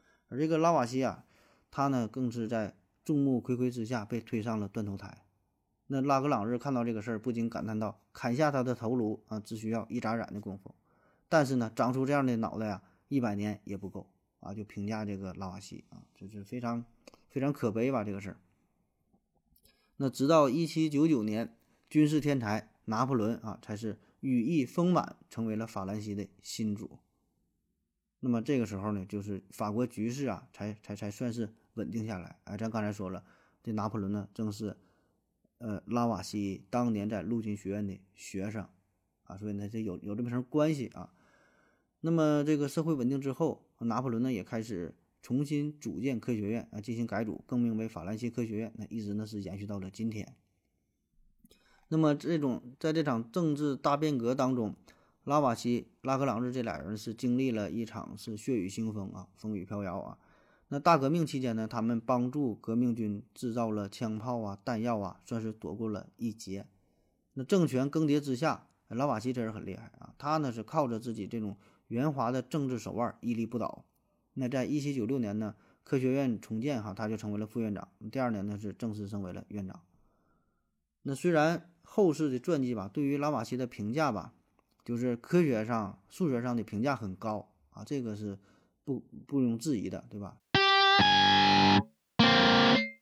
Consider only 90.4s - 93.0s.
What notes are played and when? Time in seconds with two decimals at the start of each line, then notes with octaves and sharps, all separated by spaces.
90.55 G4
90.99 G2 G#5
92.20 A#3 C4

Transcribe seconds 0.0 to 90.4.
而这个拉瓦锡啊，他呢更是在众目睽睽之下被推上了断头台。那拉格朗日看到这个事儿，不禁感叹道：“砍下他的头颅啊，只需要一眨眼的功夫。但是呢，长出这样的脑袋啊，一百年也不够啊。”就评价这个拉瓦锡啊，这是非常非常可悲吧这个事儿。那直到一七九九年，军事天才拿破仑啊，才是。羽翼丰满，成为了法兰西的新主。那么这个时候呢，就是法国局势啊，才才才算是稳定下来。哎，咱刚才说了，这拿破仑呢，正是呃拉瓦锡当年在陆军学院的学生啊，所以呢，这有有这么层关系啊。那么这个社会稳定之后，拿破仑呢也开始重新组建科学院啊，进行改组，更名为法兰西科学院。那一直呢是延续到了今天。那么，这种在这场政治大变革当中，拉瓦锡、拉格朗日这俩人是经历了一场是血雨腥风啊，风雨飘摇啊。那大革命期间呢，他们帮助革命军制造了枪炮啊、弹药啊，算是躲过了一劫。那政权更迭之下，拉瓦锡这人很厉害啊，他呢是靠着自己这种圆滑的政治手腕屹立不倒。那在一七九六年呢，科学院重建哈，他就成为了副院长。第二年呢，是正式升为了院长。那虽然后世的传记吧，对于拉瓦锡的评价吧，就是科学上、数学上的评价很高啊，这个是不不容置疑的，对吧？